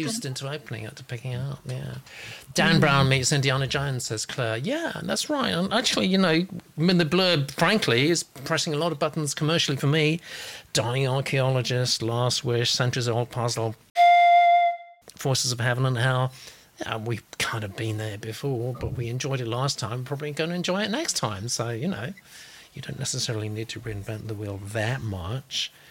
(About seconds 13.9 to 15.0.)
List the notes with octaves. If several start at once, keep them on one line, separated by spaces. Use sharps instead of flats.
F5